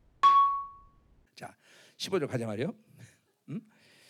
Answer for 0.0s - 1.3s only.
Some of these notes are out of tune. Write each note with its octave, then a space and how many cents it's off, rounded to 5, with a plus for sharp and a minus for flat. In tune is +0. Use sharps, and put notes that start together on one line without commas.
C#6 +10